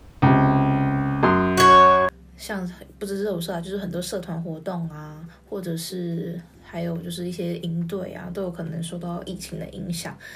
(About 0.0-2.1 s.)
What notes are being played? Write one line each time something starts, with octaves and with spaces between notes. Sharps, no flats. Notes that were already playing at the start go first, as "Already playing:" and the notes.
C#2 C3
F#2 C6 D#6
F#4 C#5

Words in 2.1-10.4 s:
像不只是热舞社啊，就是很多社团活动啊，或者是还有就是一些营队啊，都有可能受到疫情的影响。